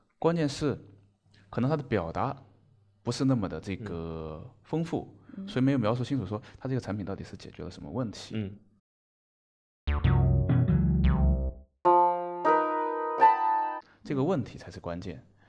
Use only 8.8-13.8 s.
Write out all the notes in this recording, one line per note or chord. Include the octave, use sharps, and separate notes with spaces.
D2
C2 F#2 F3
B2 E3 C#4
C#2 E3 F#3
C2
F3
D#4 A#4 B4
F#5 G5 A5 B5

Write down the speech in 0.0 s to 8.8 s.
关键是可能他的表达不是那么的这个丰富，所以没有描述清楚说他这个产品到底是解决了什么问题，嗯，